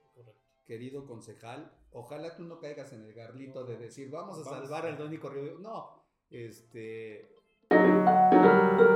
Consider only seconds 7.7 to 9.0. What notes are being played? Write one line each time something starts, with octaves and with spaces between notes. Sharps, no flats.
F#3 D#5
F#3
F#5
F#3
G3 A#4
A#4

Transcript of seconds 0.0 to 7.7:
correcto. Querido concejal, ojalá tú no caigas en el garlito No, de decir vamos a vamos salvar a- al único río. No, este,